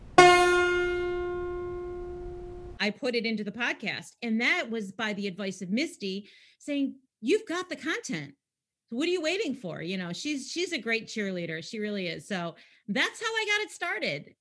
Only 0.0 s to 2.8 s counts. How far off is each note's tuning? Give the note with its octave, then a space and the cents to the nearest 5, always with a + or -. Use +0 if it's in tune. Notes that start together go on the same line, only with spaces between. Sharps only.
F4 +30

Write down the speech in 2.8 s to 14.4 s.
I put it into the podcast. And that was by the advice of Misty saying, you've got the content what are you waiting for? You know she's she's a great cheerleader. She really is. So that's how i got it started.